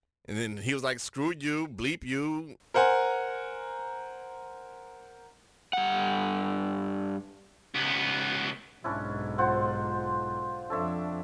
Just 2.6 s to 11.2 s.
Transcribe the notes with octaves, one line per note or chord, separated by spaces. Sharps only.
A#4 C5 F#5 G#5 A#5
G2 F#5
C#2 B3
B1 G#2 C#4 D4 E4
F4 C5 F#5
F2 D4 A4 C#5 E5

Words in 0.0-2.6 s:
and then he was like, "Screw you, bleep you,